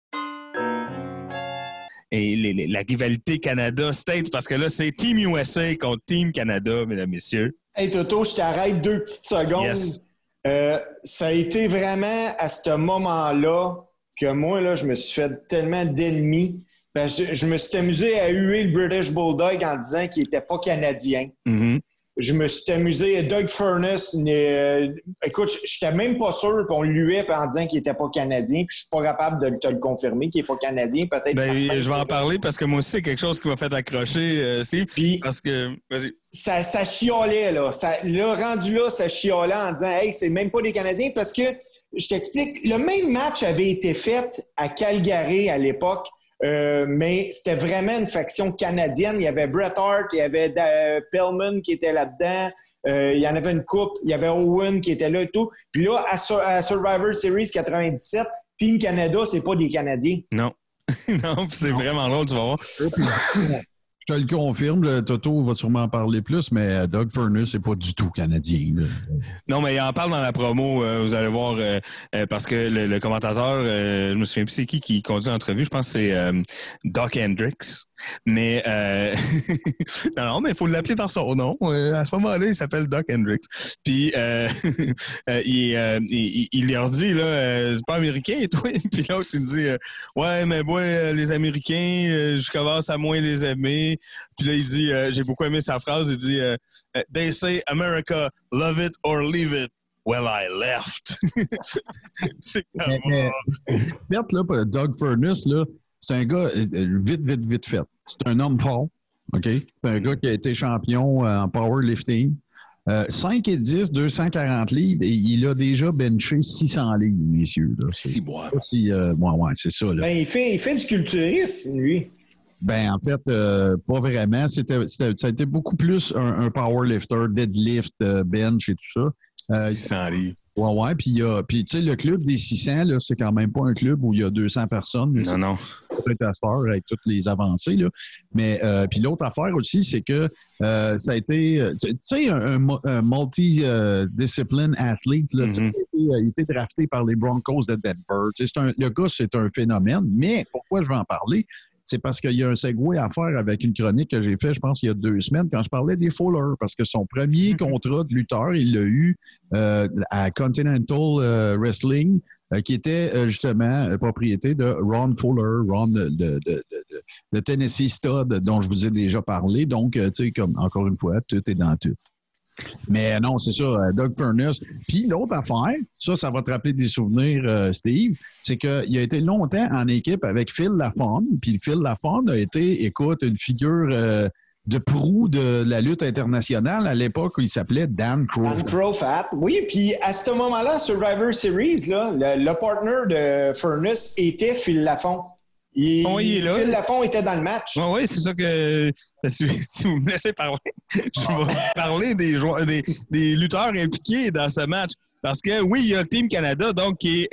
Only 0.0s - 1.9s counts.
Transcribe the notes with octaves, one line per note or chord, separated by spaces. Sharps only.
D4 C6 D#6
A#2 D#4 F#4 B4 E6 G6 G#6
F#2 C3 C4 F#5
C#5 F5 G#5 A5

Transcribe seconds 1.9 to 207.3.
et les- les- la rivalité Canada-States parce que là, c'est Team USA contre Team Canada, mesdames, messieurs. Hey Toto, je t'arrête deux petites secondes. Yes. Euh, ça a été vraiment à ce moment-là que moi, là, je me suis fait tellement d'ennemis. Ben, je, je me suis amusé à huer le British Bulldog en disant qu'il était pas canadien. Mhm. Je me suis amusé. Doug Furness, euh, écoute, j'étais même pas sûr qu'on lui en disant qu'il était pas canadien. Puis je suis pas capable de te le confirmer qu'il est pas canadien. Peut-être. Ben, je vais en parler parce que moi aussi, c'est quelque chose qui m'a fait accrocher, euh, Steve. Puis- Parce que, vas-y. ça, ça chiolait, là. Ça, là, rendu là, ça chiolait en disant, hey, c'est même pas des Canadiens parce que, je t'explique, le même match avait été fait à Calgary à l'époque, euh, mais c'était vraiment une faction canadienne. Il y avait Bret Hart, il y avait euh, Pellman qui était là-dedans, euh, il y en avait une coupe, il y avait Owen qui était là et tout. Puis là, à, Sur- à Survivor Series 97, Team Canada, c'est pas des Canadiens. Non. non, c'est vraiment drôle, tu vas voir. Je te le confirme, le Toto va sûrement en parler plus, mais euh, Doug Furness, c'est pas du tout canadien. là. Non, mais il en parle dans la promo, euh, vous allez voir, euh, euh, parce que le, le commentateur, euh, je me souviens plus c'est qui qui conduit l'entrevue, je pense que c'est euh, Doc Hendricks. Mais euh, non, non, mais il faut l'appeler par son nom. Euh, à ce moment-là, il s'appelle Doc Hendricks. Puis euh, il, euh, il, il leur dit là, c'est pas américain, toi. Puis l'autre il dit ouais, mais moi les Américains, je commence à moins les aimer. Puis là il dit, j'ai beaucoup aimé sa phrase. Il dit, they say America, love it or leave it. Well, I left. c'est comme, fait, là, pour Doug Furness, là, c'est un gars euh, euh, vite, vite, vite fait. C'est un homme fort. OK? C'est un gars qui a été champion euh, en powerlifting. Euh, 5 et 10, 240 livres, et il a déjà benché 600 livres, messieurs. Là. Six mois. si, euh, ouais, ouais, c'est ça. Là. Ben, il fait, il fait du culturisme, lui. Ben, en fait, euh, pas vraiment. C'était, c'était- ça a été beaucoup plus un, un powerlifter, deadlift, euh, bench et tout ça. Euh, 600 livres. Ouais, ouais. Puis, il y a- puis tu sais, le club des 600, là, c'est quand même pas un club où il y a 200 personnes. Non, non. c'est peut-être à cette heure avec toutes les avancées. Là. Mais, euh, puis l'autre affaire aussi, c'est que euh, ça a été, euh, tu sais, un, un multi-discipline athlete. Là, Mhm. il, drafté par les Broncos de Denver. C'est un, le gars, c'est un phénomène. Mais pourquoi je vais en parler? C'est parce qu'il y a un segway à faire avec une chronique que j'ai fait, je pense, il y a deux semaines, quand je parlais des Fowlers, parce que son premier contrat de lutteur, il l'a eu euh, à Continental euh, Wrestling, euh, qui était euh, justement propriété de Ron Fuller, Ron de, de, de, de- de Tennessee Stud, dont je vous ai déjà parlé. Donc, tu sais, comme encore une fois, tout est dans tout. Mais non, c'est ça, euh, Doug Furness. Puis l'autre affaire, ça, ça va te rappeler des souvenirs, euh, Steve, c'est qu'il a été longtemps en équipe avec Phil Lafond. Puis Phil Lafond a été, écoute, une figure euh, de proue de la lutte internationale à l'époque où il s'appelait Dan Crow. Dan Profat. Oui, puis à ce moment-là, Survivor Series, le, partner de Furnace était Phil Lafont. Il, Oh, il est là. Phil Lafont était dans le match. Oui, oui, c'est ça que. Si, si vous me laissez parler, je vais parler des joueurs, des, des lutteurs impliqués dans ce match. Parce que oui, il y a le Team Canada, donc qui est.